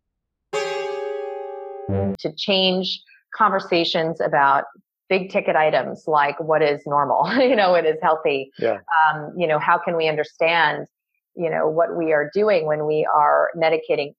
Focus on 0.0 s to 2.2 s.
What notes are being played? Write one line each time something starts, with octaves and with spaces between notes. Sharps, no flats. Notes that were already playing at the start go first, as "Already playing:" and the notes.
G4 G#4 C#5
G2